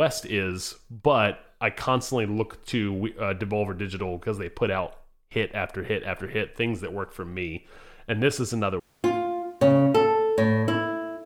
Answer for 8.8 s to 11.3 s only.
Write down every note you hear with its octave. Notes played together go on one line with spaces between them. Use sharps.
F4
C#3
A4
A2
E4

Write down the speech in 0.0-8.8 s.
West is, but I constantly look to uh, Devolver Digital because they put out hit after hit after hit things that work for me, and this is another